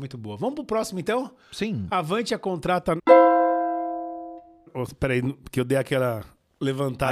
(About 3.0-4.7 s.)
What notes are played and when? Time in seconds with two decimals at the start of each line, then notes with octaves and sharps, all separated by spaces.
3.07 E4 C5 F5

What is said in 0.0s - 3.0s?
muito boa. Vamos pro próximo, então? Sim. Avante a contrata.